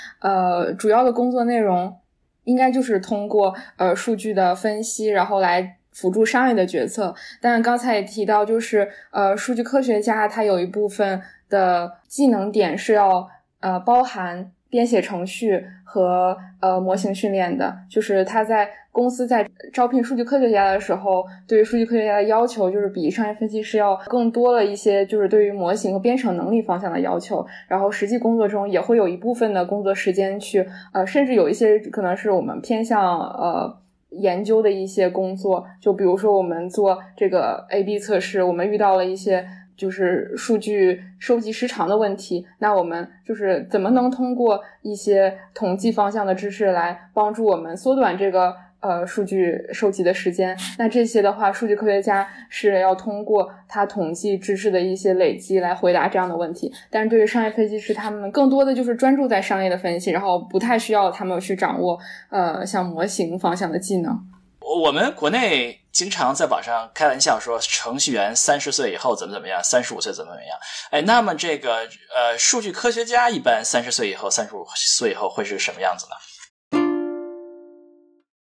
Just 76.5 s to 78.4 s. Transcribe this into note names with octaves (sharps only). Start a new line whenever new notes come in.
D4 F4 D5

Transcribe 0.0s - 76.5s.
呃主要的工作内容应该就是通过呃数据的分析，然后来。辅助商业的决策，但刚才也提到，就是呃，数据科学家他有一部分的技能点是要呃包含编写程序和呃模型训练的。就是他在公司在招聘数据科学家的时候，对于数据科学家的要求就是比商业分析师要更多了一些，就是对于模型和编程能力方向的要求。然后实际工作中也会有一部分的工作时间去呃，甚至有一些可能是我们偏向呃。研究的一些工作，就比如说我们做这个 A/B 测试，我们遇到了一些 就是数据收集时长的问题，那我们就是怎么能通过一些统计方向的知识来帮助我们缩短这个。呃，数据收集的时间，那这些的话，数据科学家是要通过他统计知识的一些累积来回答这样的问题。但是对于商业分析师，他们更多的就是专注在商业的分析，然后不太需要他们去掌握呃像模型方向的技能。我们国内经常在网上开玩笑说，程序员三十岁以后怎么怎么样，三十五岁怎么怎么样。哎，那么这个呃，数据科学家一般三十岁以后、三十五岁以后会是什么样子呢？